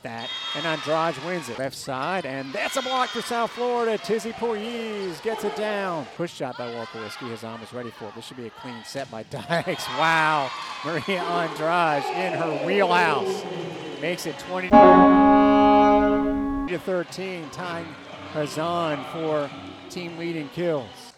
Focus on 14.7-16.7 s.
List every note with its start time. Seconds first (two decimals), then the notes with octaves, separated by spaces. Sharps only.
14.72 G#3 C#4
14.83 F#3
14.94 G#3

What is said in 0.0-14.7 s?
that. And Andrade wins it. Left side, and that's a block for South Florida. Tizzy Poyes gets it down. Push shot by Walker Whiskey. His arm is ready for it. This should be a clean set by Dykes. Wow. Maria Andrade in her wheelhouse. Makes it 20